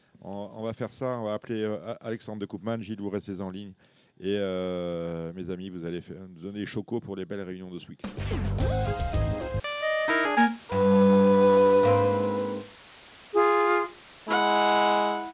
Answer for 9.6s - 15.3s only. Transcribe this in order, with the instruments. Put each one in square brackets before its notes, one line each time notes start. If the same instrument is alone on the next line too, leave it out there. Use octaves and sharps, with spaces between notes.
[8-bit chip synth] D5
[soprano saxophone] D#5
[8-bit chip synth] D#4 E4 A#4
[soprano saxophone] D4 [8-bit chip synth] G#4
[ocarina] A#3 [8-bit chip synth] A#4 [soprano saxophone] G#5
[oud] G2 [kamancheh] B4
[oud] G#2 A#3 C4
[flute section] F4 G#4
[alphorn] G#3 [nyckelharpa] E4 F#5